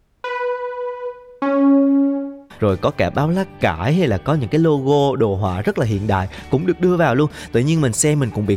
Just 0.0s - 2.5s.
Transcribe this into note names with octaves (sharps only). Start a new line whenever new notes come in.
B4
C#4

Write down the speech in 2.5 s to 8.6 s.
rồi có cả báo lá cải hay là có những cái logo đồ họa rất là hiện đại cũng được đưa vào luôn tự nhiên mình xem mình cũng bị